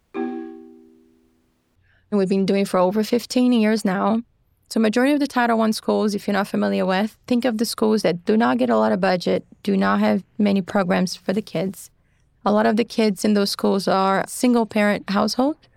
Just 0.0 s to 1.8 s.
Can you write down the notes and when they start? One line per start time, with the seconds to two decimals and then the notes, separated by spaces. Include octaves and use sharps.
0.14 B3 E4 G4